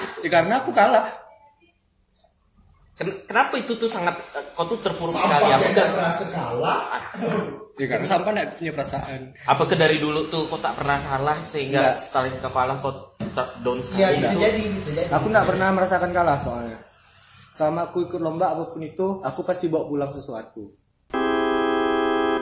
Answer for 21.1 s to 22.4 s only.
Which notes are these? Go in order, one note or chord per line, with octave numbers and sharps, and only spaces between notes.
C4 E4 G4 G#4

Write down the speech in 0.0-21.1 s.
gitu? Ya, karena aku kalah. Ken- Kenapa itu tuh sangat kau tuh terpuruk sekali? Apa, tidak merasa kalah. Ya karena sampah gak punya perasaan. apakah dari dulu tuh kau tak pernah kalah sehingga setelah kau kalah kau tak down Ya sekali? bisa gitu? jadi, bisa jadi. Aku nggak pernah merasakan kalah soalnya. Selama aku ikut lomba apa pun itu, aku pasti bawa pulang sesuatu.